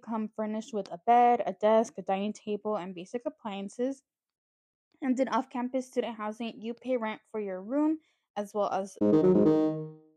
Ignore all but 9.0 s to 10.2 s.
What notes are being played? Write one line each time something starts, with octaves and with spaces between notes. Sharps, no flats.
G#2
D#3
F#3
G#2
D#3